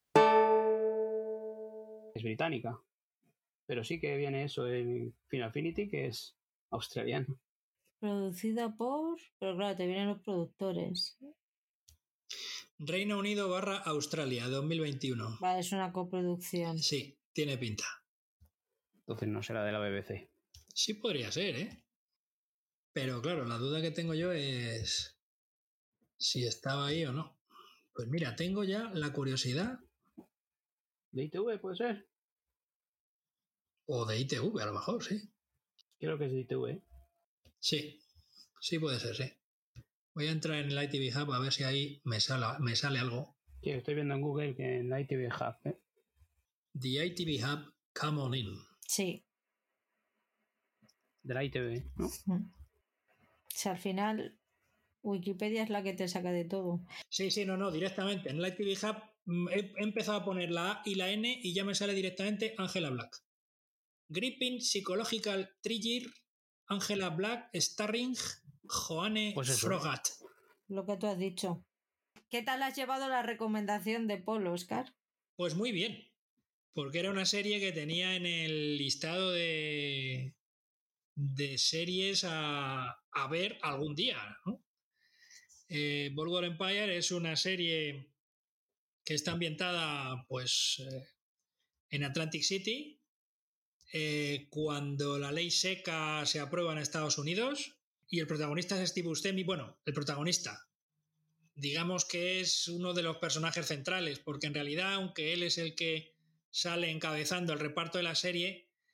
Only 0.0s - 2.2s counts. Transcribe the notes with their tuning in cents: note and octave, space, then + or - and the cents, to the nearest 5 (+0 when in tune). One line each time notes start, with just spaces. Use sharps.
A3 -25 A4 +0 D5 +0